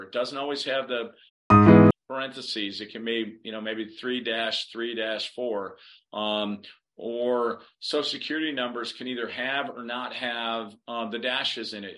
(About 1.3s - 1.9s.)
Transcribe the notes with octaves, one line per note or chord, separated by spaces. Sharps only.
G#2 D#6
E3 G#3 B3